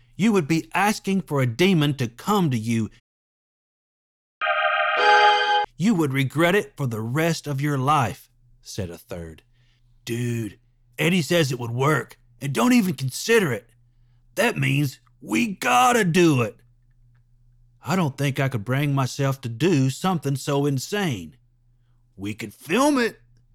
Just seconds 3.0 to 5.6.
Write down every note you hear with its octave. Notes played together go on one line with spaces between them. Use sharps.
D#5 F5 G5
G#4 B4 G6